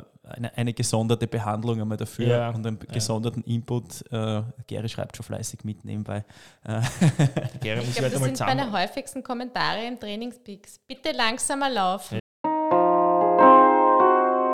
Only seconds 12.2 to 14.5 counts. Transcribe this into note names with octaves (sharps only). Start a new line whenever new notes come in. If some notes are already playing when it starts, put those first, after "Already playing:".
D#4
F3
G#4
C4 D#4 C5
F#4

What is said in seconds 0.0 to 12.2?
eine, eine gesonderte Behandlung einmal dafür ja, und einen gesonderten ja. Input. Äh, Gary schreibt schon fleißig mit nebenbei. Äh. Gary muss ich glaub, halt das sind meine häufigsten Kommentare im Trainingspeaks. Bitte langsamer laufen.